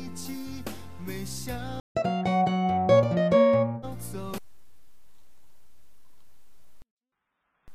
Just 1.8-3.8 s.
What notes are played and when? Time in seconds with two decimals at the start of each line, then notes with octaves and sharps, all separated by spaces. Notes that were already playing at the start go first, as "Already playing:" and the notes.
1.97 E5
2.04 F#3 F5
2.26 F#3 F#5
2.46 F#3 F#5
2.69 F#2
2.89 A#2 C#5
3.03 D5
3.11 F3
3.17 D#5
3.31 A#3 C#5
3.53 A#2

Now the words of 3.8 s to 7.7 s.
走。